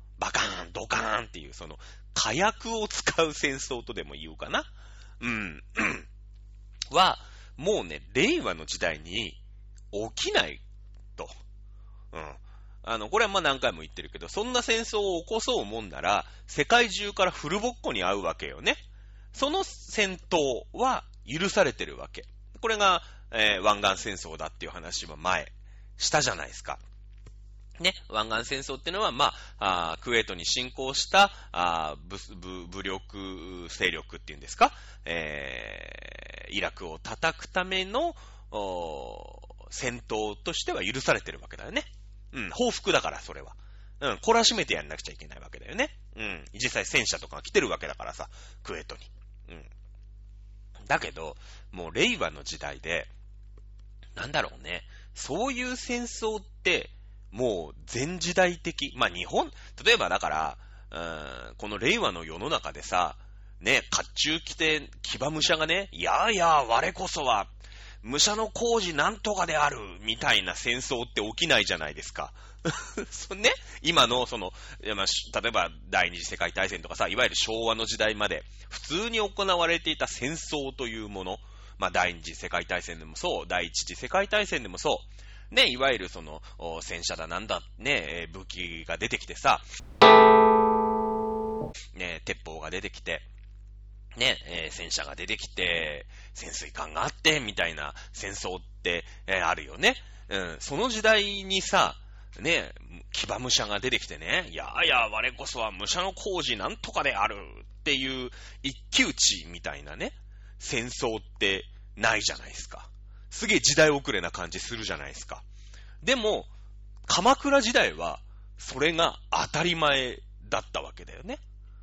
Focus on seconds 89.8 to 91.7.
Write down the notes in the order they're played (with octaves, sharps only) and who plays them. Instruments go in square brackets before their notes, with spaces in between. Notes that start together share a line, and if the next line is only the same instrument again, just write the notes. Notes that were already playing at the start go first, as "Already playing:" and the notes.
[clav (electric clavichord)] A3 G4 G#4 B4 E5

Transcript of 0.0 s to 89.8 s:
バカーン、ドカーンっていう、その、火薬を使う戦争とでも言うかな？うん。は、もうね、令和の時代に起きないと。うん。あの、これはまあ何回も言ってるけど、そんな戦争を起こそうもんなら、世界中からフルボッコに合うわけよね。その戦闘は許されてるわけ。これが、えー、湾岸戦争だっていう話は前、したじゃないですか。ね、湾岸戦争ってのは、まあ、あクウェートに侵攻した、あ武武武力勢力っていうんですか、えー、イラクを叩くための、戦闘としては許されてるわけだよね。うん、報復だから、それは。うん、懲らしめてやんなくちゃいけないわけだよね。うん、実際戦車とかが来てるわけだからさ、クウェートに。うん。だけど、もう令和の時代で、なんだろうね。そういう戦争って、もう全時代的。まあ日本、例えばだから、うーん、この令和の世の中でさ、ね、甲冑着て、騎馬武者がね、やあやあ我こそは、武者の工事なんとかである、みたいな戦争って起きないじゃないですか。ね、今の、その、まあ、例えば第二次世界大戦とかさ、いわゆる昭和の時代まで、普通に行われていた戦争というもの、まあ、第二次世界大戦でもそう、第一次世界大戦でもそう、ね、いわゆるその、戦車だなんだ、ね、武器が出てきてさ、